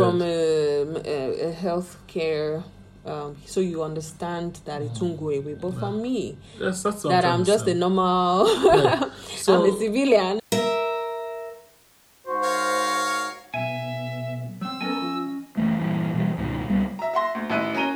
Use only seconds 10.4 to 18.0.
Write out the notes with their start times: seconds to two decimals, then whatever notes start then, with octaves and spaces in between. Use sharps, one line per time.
10.52 A#4 E5
12.27 G#2 F#4 C5
12.43 A#4 C#5 F5
13.54 B1 B2 E5 G#5
14.61 F#3 C4 E6
14.81 B3 C#4 A4 A#4 D#5 G#5
15.01 F3
15.57 F#1 E3 A3
15.79 A#1 G2 E3
16.13 B2 E3 G3
16.37 C#2 G#2 B2 D#3
16.69 C#2 G3 B3
16.99 E5 A#5
17.14 E5 F#5 C6 A#6
17.35 D2
17.50 A1 D#3 E4 E5 F#6 D#7
17.75 C#4 F#4 A#4 A#5 D#7 G7